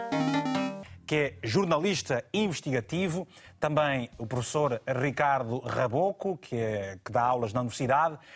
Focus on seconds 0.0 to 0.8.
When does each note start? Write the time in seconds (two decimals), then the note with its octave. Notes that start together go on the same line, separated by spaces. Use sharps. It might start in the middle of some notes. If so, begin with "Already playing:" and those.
Already playing: G3 A#3
0.12 D#3 C#4
0.20 C4
0.27 C#4
0.34 D4
0.45 C4
0.55 G3